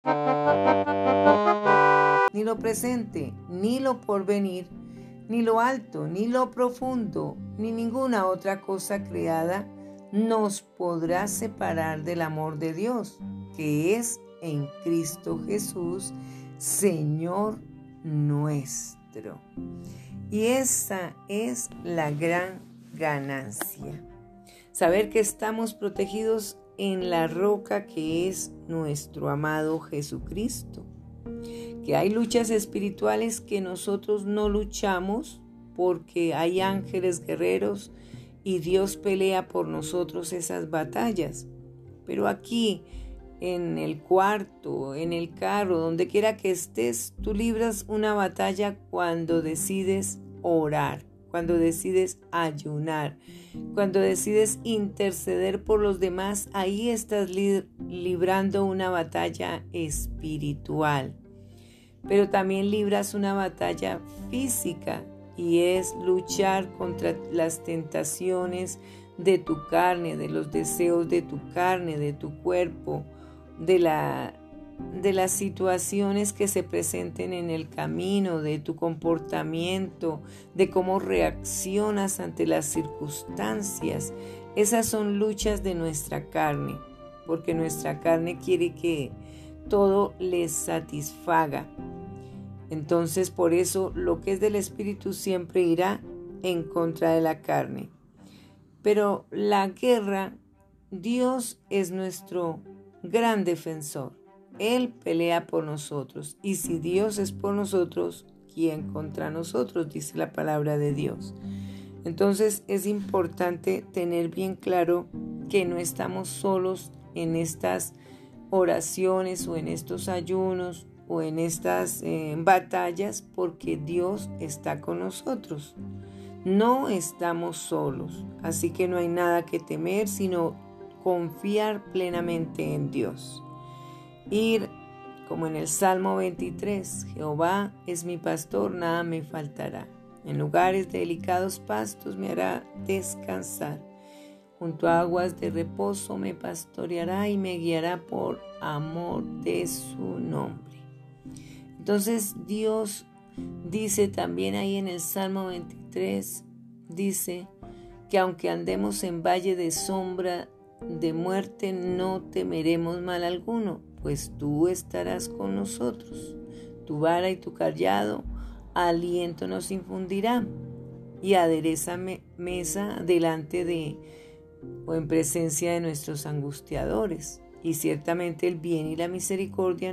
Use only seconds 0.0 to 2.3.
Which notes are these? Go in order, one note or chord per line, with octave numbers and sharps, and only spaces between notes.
D3 C4 D#4
C4
G2 D4
C4 D#4
G2 D4
C4
G#3 D4
F4 G#4
D3 G4 B4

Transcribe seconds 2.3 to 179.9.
ni lo presente, ni lo porvenir, ni lo alto, ni lo profundo, ni ninguna otra cosa creada nos podrá separar del amor de Dios, que es en Cristo Jesús, Señor nuestro. Y esa es la gran ganancia. Saber que estamos protegidos en la roca que es nuestro amado Jesucristo. Que hay luchas espirituales que nosotros no luchamos porque hay ángeles guerreros y Dios pelea por nosotros esas batallas. Pero aquí, en el cuarto, en el carro, donde quiera que estés, tú libras una batalla cuando decides orar cuando decides ayunar, cuando decides interceder por los demás, ahí estás librando una batalla espiritual. Pero también libras una batalla física y es luchar contra las tentaciones de tu carne, de los deseos de tu carne, de tu cuerpo, de la de las situaciones que se presenten en el camino, de tu comportamiento, de cómo reaccionas ante las circunstancias. Esas son luchas de nuestra carne, porque nuestra carne quiere que todo le satisfaga. Entonces por eso lo que es del Espíritu siempre irá en contra de la carne. Pero la guerra, Dios es nuestro gran defensor. Él pelea por nosotros. Y si Dios es por nosotros, ¿quién contra nosotros? Dice la palabra de Dios. Entonces es importante tener bien claro que no estamos solos en estas oraciones o en estos ayunos o en estas eh, batallas porque Dios está con nosotros. No estamos solos, así que no hay nada que temer, sino confiar plenamente en Dios ir como en el Salmo 23, Jehová es mi pastor, nada me faltará. En lugares de delicados pastos me hará descansar. Junto a aguas de reposo me pastoreará y me guiará por amor de su nombre. Entonces Dios dice también ahí en el Salmo 23, dice que aunque andemos en valle de sombra de muerte, no temeremos mal alguno, pues tú estarás con nosotros. Tu vara y tu callado aliento nos infundirá y adereza mesa delante de o en presencia de nuestros angustiadores. Y ciertamente el bien y la misericordia